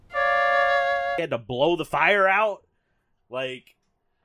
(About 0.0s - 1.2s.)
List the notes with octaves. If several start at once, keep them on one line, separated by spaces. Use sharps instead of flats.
C#5 D5 F5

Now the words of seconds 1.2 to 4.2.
had to blow the fire out like